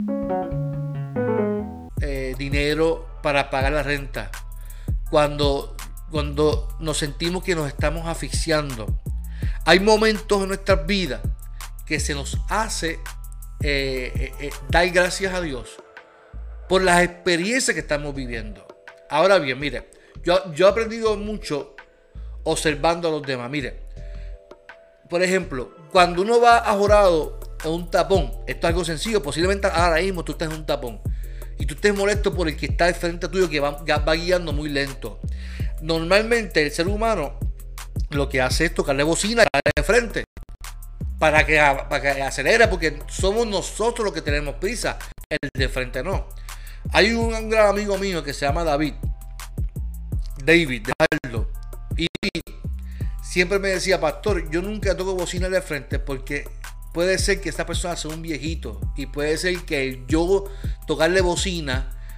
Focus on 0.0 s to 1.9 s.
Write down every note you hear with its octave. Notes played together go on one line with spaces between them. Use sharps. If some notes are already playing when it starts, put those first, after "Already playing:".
Already playing: G#3
C#4
E3
F#3
E3
D3
D3
C#3
A2 B3
A3
G#3
E2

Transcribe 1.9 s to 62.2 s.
eh, dinero para pagar la renta, cuando, cuando nos sentimos que nos estamos asfixiando. Hay momentos en nuestras vidas que se nos hace eh, eh, dar gracias a Dios por las experiencias que estamos viviendo. Ahora bien, mire, yo, yo he aprendido mucho observando a los demás. Mire, por ejemplo, cuando uno va a jorado en un tapón, esto es algo sencillo, posiblemente ahora mismo tú estás en un tapón y tú estés molesto por el que está al frente tuyo que va, guiando muy lento. Normalmente el ser humano lo que hace es tocarle bocina de frente para que, para que acelere, porque somos nosotros los que tenemos prisa, el de frente no. Hay un gran amigo mío que se llama David, David, de Aldo, y siempre me decía, pastor, yo nunca toco bocina de frente porque puede ser que esta persona sea un viejito y puede ser que yo tocarle bocina